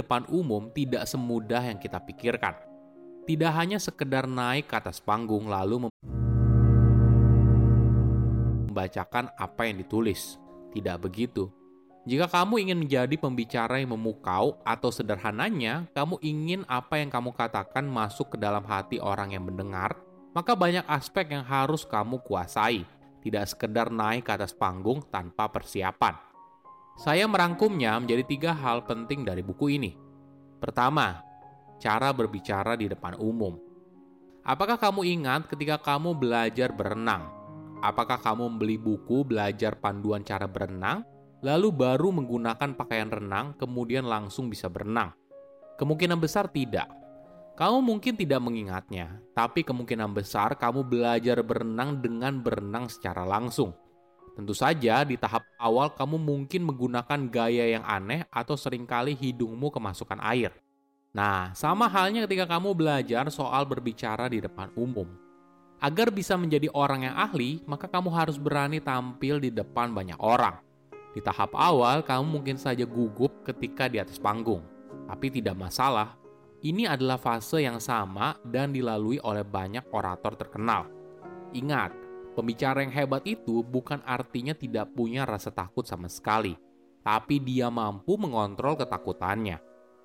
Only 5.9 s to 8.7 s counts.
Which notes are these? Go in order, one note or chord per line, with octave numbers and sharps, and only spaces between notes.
C2 A#2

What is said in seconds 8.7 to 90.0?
membacakan apa yang ditulis. Tidak begitu. Jika kamu ingin menjadi pembicara yang memukau atau sederhananya, kamu ingin apa yang kamu katakan masuk ke dalam hati orang yang mendengar, maka banyak aspek yang harus kamu kuasai tidak sekedar naik ke atas panggung tanpa persiapan. Saya merangkumnya menjadi tiga hal penting dari buku ini. Pertama, cara berbicara di depan umum. Apakah kamu ingat ketika kamu belajar berenang? Apakah kamu membeli buku belajar panduan cara berenang, lalu baru menggunakan pakaian renang, kemudian langsung bisa berenang? Kemungkinan besar tidak kamu mungkin tidak mengingatnya, tapi kemungkinan besar kamu belajar berenang dengan berenang secara langsung. Tentu saja di tahap awal kamu mungkin menggunakan gaya yang aneh atau sering kali hidungmu kemasukan air. Nah, sama halnya ketika kamu belajar soal berbicara di depan umum. Agar bisa menjadi orang yang ahli, maka kamu harus berani tampil di depan banyak orang. Di tahap awal, kamu mungkin saja gugup ketika di atas panggung, tapi tidak masalah ini adalah fase yang sama dan dilalui oleh banyak orator terkenal. Ingat, pembicara yang hebat itu bukan artinya tidak punya rasa takut sama sekali, tapi dia mampu mengontrol ketakutannya.